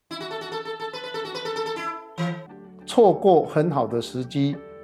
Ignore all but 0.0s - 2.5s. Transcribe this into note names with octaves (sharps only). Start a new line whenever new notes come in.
E4
F#4
A4
F#4
A4
A4
A4
B4
B4
A4
F#4
B4
A4
A4
A4
E4
E3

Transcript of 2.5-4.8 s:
错过很好的时机，